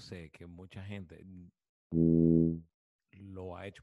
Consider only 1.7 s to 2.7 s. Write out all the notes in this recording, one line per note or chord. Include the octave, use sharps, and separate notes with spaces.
E2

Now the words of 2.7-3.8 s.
lo ha hecho,